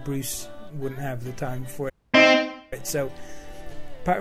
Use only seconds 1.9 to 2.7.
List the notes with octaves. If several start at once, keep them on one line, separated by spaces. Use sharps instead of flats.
C4 D#4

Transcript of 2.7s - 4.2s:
it. So, apart